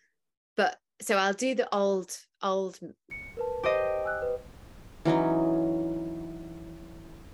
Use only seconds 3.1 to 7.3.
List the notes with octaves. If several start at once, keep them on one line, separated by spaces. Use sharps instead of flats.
C#7
A#4 B4 A5
G4 C5 D#5
G#5 E6 F#6
B4
E3 F#3 C#4 D#4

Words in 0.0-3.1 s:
but so I'll do the old old